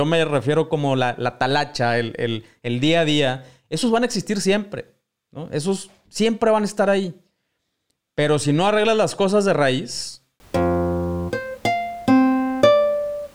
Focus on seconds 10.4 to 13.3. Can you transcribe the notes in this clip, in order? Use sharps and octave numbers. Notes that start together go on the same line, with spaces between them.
F2
C5
F5
C4
D5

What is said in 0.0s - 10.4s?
me refiero como la, talacha, el, el, día a día, esos van a existir siempre. Esos siempre van a estar ahí. Pero si no arreglas las cosas de raíz,